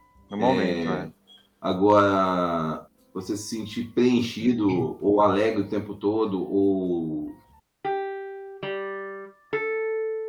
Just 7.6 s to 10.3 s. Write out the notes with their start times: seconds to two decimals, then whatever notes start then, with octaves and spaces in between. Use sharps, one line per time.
7.84 G4
8.63 G3
9.53 A4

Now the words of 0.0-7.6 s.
No momento, é, Agora, você se sentir preenchido ou alegre o tempo todo ou